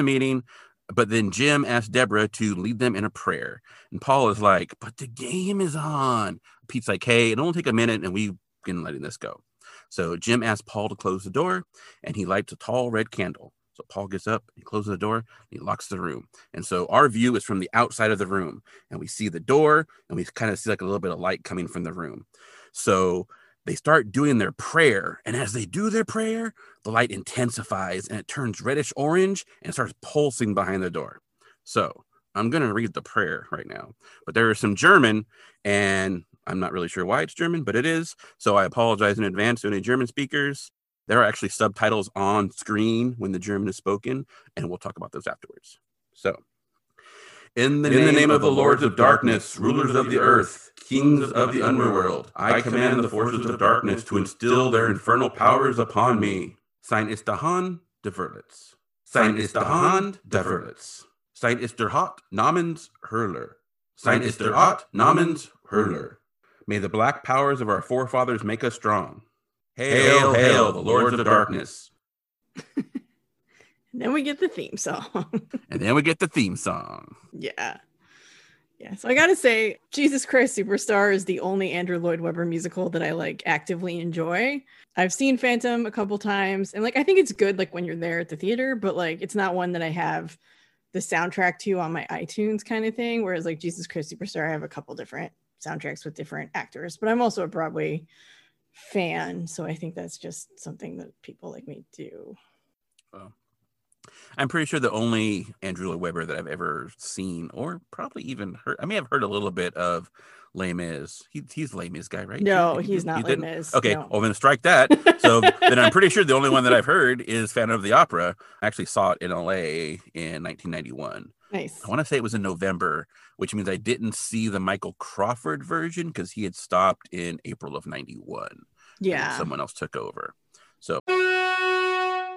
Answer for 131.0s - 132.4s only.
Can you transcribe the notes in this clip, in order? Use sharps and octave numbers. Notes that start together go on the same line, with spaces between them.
F#4